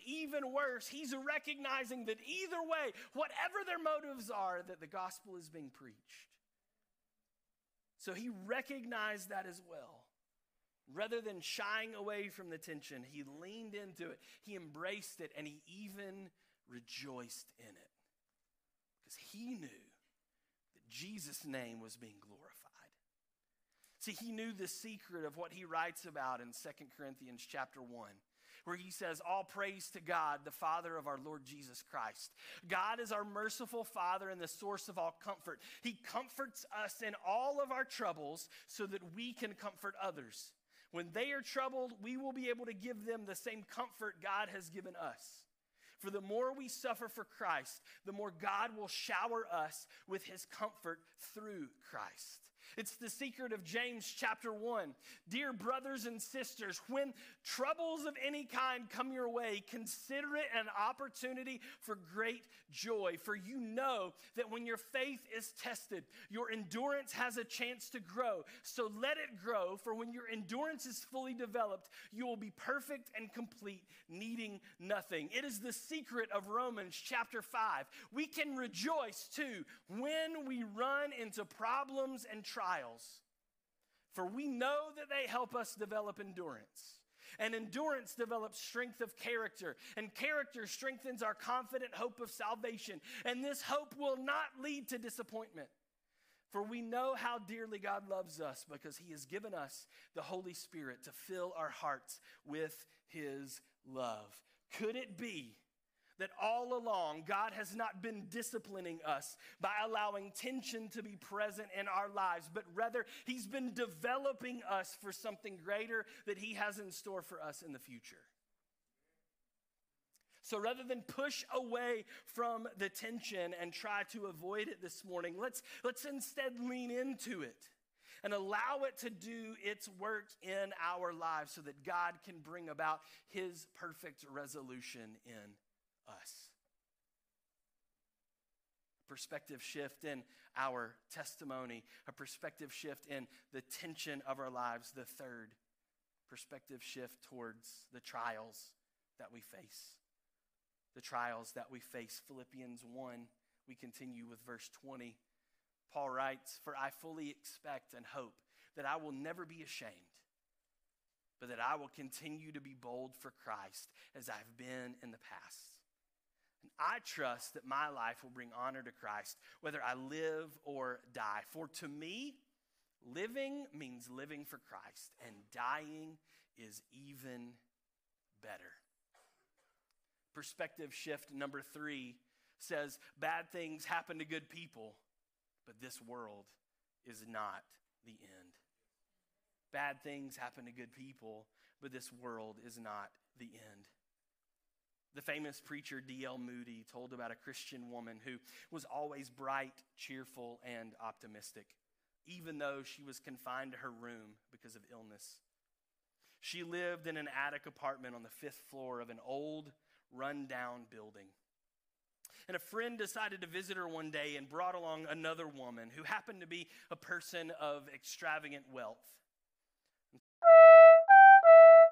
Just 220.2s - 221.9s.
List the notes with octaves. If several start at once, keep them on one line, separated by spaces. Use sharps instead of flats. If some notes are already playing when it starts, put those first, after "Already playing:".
E5
G5
E5